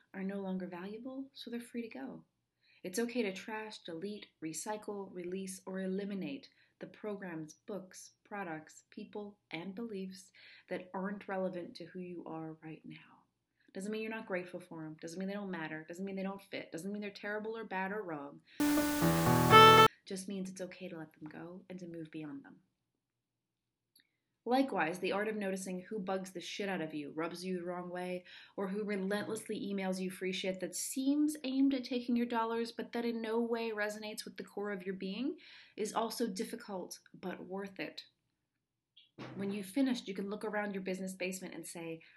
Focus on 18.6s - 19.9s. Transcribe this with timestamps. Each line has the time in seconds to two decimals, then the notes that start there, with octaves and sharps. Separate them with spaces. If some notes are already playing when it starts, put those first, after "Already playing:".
Already playing: D4
18.77 D4
19.02 E2
19.26 B2
19.50 B2 A4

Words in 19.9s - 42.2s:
Just means it's okay to let them go and to move beyond them. Likewise, the art of noticing who bugs the shit out of you, rubs you the wrong way, or who relentlessly emails you free shit that seems aimed at taking your dollars but that in no way resonates with the core of your being is also difficult but worth it. When you've finished, you can look around your business basement and say,